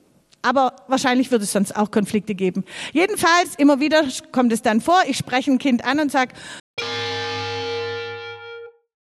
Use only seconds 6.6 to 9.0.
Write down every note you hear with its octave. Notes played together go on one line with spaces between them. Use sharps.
A#4 G#5